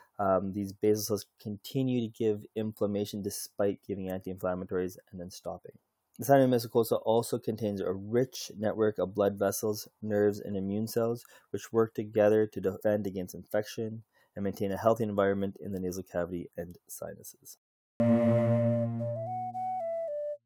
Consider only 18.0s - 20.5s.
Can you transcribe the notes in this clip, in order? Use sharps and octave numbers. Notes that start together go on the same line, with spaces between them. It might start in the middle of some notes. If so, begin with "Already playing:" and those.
Already playing: A#2 D5
D5
E5
F#5
F#5
E5
D5